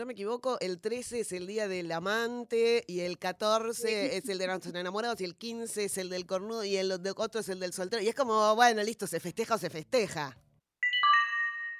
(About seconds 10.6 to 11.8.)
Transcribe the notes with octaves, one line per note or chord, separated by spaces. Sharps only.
B6
F#7
D6
A#6